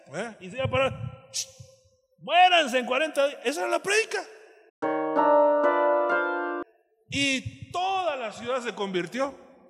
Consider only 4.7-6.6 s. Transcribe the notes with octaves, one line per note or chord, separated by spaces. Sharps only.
D#3 C#5
D4 E5 A#5
F4 B4 D5 E5
C5 F5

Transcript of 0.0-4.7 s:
¿Eh? Y se iba para. Muéranse en 40 días. Esa era la predica.